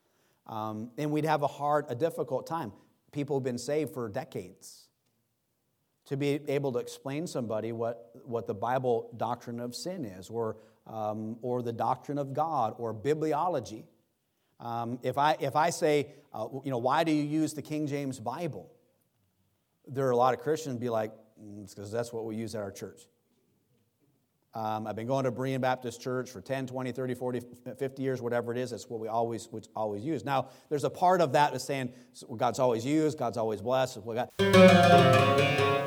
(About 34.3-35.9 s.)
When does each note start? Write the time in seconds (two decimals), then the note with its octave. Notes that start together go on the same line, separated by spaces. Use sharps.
34.39 G3
34.53 F#3
34.68 F3
34.83 F3
34.92 C#3
34.98 C3
35.13 C3
35.19 C#3
35.38 D3
35.58 C#3